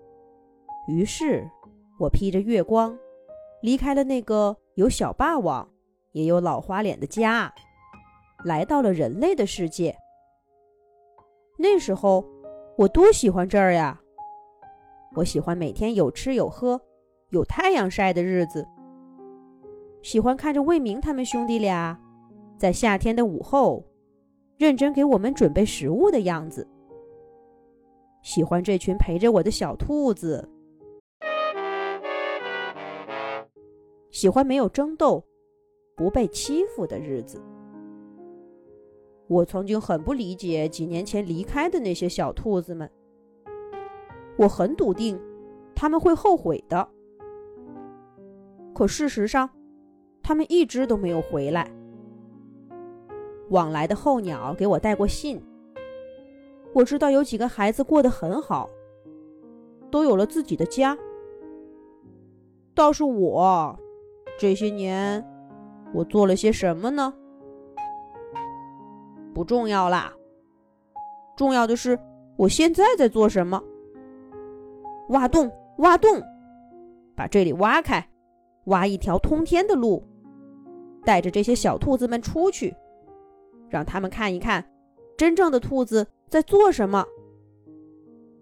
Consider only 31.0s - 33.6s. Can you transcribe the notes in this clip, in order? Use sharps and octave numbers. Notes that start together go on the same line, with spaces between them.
D#2 C#4 D5 D#5
F#2 F#3 E4 G4
D#4 F#4 G#4 C#5 D5
D2 C3 F#3 G4 B4
G2 D#3
A2 C#3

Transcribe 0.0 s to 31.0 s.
于是，我披着月光，离开了那个有小霸王，也有老花脸的家，来到了人类的世界。那时候，我多喜欢这儿呀！我喜欢每天有吃有喝、有太阳晒的日子，喜欢看着魏明他们兄弟俩在夏天的午后。认真给我们准备食物的样子，喜欢这群陪着我的小兔子，